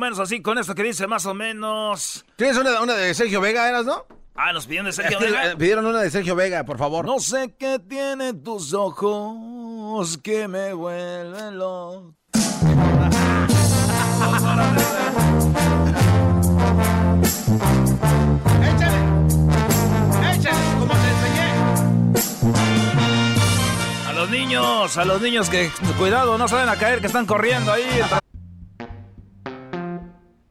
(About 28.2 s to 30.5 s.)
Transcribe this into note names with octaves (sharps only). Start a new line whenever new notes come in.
F2
G2
A#2
G2
G2
C3
F3
A#3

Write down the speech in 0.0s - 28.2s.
menos así con esto que dice más o menos. ¿Tienes una, una de Sergio Vega, eras, no? Ah, nos pidieron de Sergio Vega. Pidieron una de Sergio Vega, por favor. No sé qué tiene tus ojos que me vuelven loco. ¡Échale! ¡Échale! Como te enseñé. Niños, a los niños que cuidado, no saben a caer, que están corriendo ahí entre